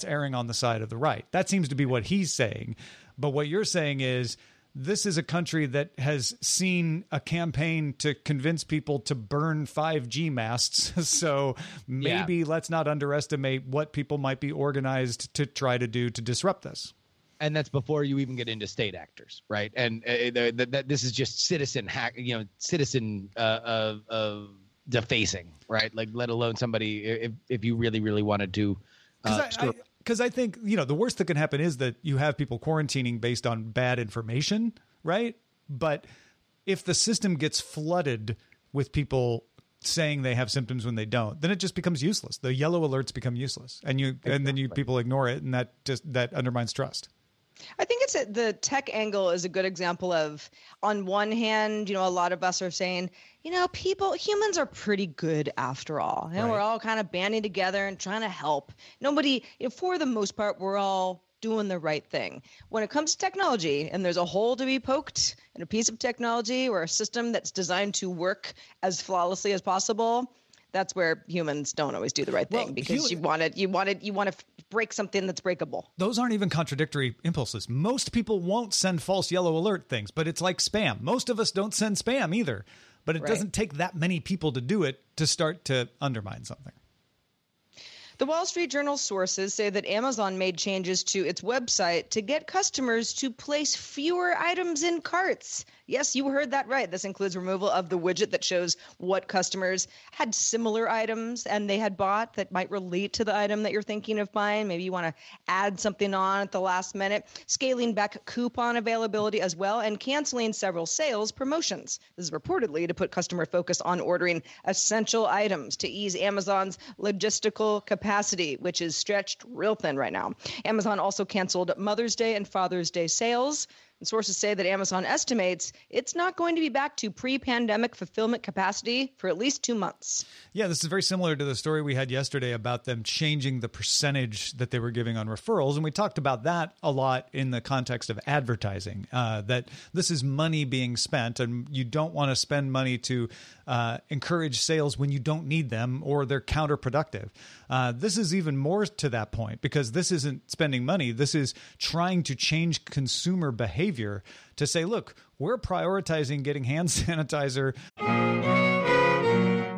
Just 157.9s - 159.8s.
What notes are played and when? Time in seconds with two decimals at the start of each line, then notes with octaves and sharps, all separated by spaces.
158.01 A#2 F3 G#4
158.42 B2 F#3 C#5
158.82 C#3 F3 B4
159.23 A#2 F#3 A#4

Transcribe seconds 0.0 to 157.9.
erring on the side of the right. That seems to be what he's saying. But what you're saying is, this is a country that has seen a campaign to convince people to burn 5G masts. so maybe yeah. let's not underestimate what people might be organized to try to do to disrupt this. And that's before you even get into state actors, right? And uh, that this is just citizen hack, you know, citizen uh, uh, defacing, right? Like, let alone somebody if if you really really wanted to. Uh, I, I, because I think you know the worst that can happen is that you have people quarantining based on bad information, right? But if the system gets flooded with people saying they have symptoms when they don't, then it just becomes useless. The yellow alerts become useless, and you exactly. and then you people ignore it, and that just that undermines trust. I think a, the tech angle is a good example of, on one hand, you know, a lot of us are saying, you know, people, humans are pretty good after all. You know, right. we're all kind of banding together and trying to help. Nobody, you know, for the most part, we're all doing the right thing. When it comes to technology and there's a hole to be poked in a piece of technology or a system that's designed to work as flawlessly as possible, that's where humans don't always do the right thing Well, because you want it you want it you want to break something that's breakable. Those aren't even contradictory impulses. Most people won't send false yellow alert things, but it's like spam. Most of us don't send spam either. But it Right. doesn't take that many people to do it to start to undermine something. The Wall Street Journal sources say that Amazon made changes to its website to get customers to place fewer items in carts. Yes, you heard that right. This includes removal of the widget that shows what customers had similar items and they had bought that might relate to the item that you're thinking of buying. Maybe you want to add something on at the last minute, scaling back coupon availability as well, and canceling several sales promotions. This is reportedly to put customer focus on ordering essential items to ease Amazon's logistical capacity, which is stretched real thin right now. Amazon also canceled Mother's Day and Father's Day sales. And sources say that Amazon estimates it's not going to be back to pre pandemic fulfillment capacity for at least two months. Yeah, this is very similar to the story we had yesterday about them changing the percentage that they were giving on referrals. And we talked about that a lot in the context of advertising, uh, that this is money being spent, and you don't want to spend money to uh, encourage sales when you don't need them or they're counterproductive. Uh, this is even more to that point because this isn't spending money, this is trying to change consumer behavior to say, look, we're prioritizing getting hand sanitizer